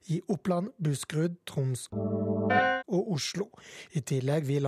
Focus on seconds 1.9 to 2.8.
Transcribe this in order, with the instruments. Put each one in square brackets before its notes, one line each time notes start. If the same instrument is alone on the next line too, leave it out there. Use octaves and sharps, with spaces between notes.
[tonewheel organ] G#2 G3 A3
[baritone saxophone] C4 [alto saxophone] F#5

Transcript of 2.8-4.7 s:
og Oslo. I tillegg vil